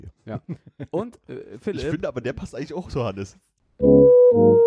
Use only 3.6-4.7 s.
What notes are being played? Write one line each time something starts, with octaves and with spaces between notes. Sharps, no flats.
C#2 C#3 G#3 B3 B4
G#2 F#3 A#3 A#4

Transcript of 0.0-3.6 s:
dir. und äh, Philipp. Ich finde aber, der passt eigentlich auch so, Hannes.